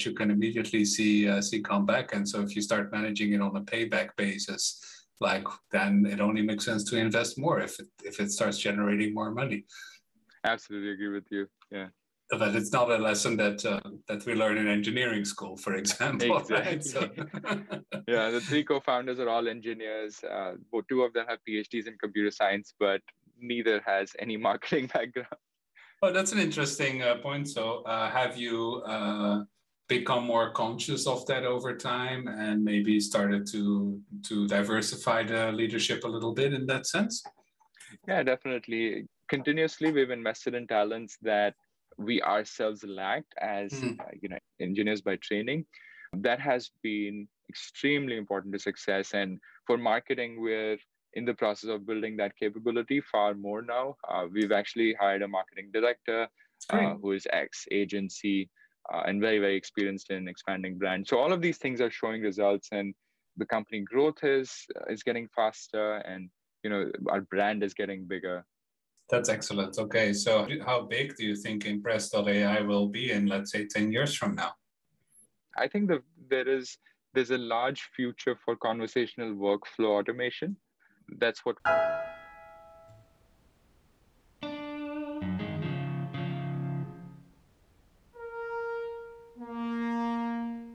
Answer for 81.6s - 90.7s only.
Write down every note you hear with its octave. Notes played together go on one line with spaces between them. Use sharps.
E5 G#5 F6
D4
F#2
D#3 G#3
C#3 F3
C#3 F3
A#4
A#3